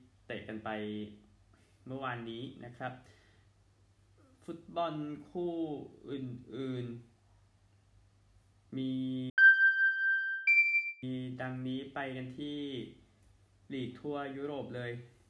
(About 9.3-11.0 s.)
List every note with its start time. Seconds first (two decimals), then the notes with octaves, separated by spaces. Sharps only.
9.38 G6
10.47 D7